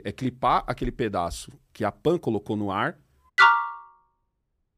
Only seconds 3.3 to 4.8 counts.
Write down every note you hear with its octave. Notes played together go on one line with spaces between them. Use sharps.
A#5 C#6 D6 F6 F#6 B6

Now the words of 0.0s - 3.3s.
É clipar aquele pedaço que a Pan colocou no ar,